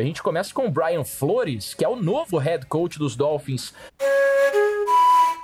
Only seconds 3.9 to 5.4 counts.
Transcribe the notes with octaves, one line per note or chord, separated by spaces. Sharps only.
C#5
G#4
B5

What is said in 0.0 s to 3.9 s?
A gente começa com o Brian Flores, que é o novo head coach dos Dolphins